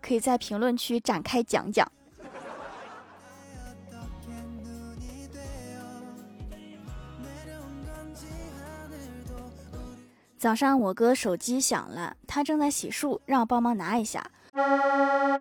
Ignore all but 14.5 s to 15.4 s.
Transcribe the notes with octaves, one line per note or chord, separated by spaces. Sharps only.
C#4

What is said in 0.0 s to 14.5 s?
可以在评论区展开讲讲。早上我哥手机响了，他正在洗漱，让我帮忙拿一下。